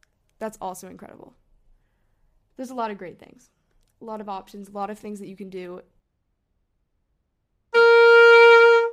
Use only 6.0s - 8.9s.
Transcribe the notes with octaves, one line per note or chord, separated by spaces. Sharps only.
A#4